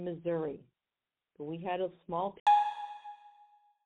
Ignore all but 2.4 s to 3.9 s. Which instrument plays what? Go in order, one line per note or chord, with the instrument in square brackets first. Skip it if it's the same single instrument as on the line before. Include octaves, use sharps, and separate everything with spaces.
[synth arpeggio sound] G#5